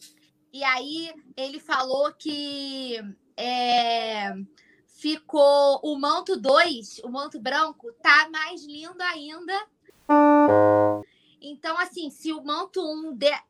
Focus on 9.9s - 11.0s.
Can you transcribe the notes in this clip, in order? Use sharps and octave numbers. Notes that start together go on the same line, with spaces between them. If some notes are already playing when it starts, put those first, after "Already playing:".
D4
G#2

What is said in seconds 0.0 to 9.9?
e aí ele falou que é, ficou o manto 2, o manto branco, tá mais lindo ainda.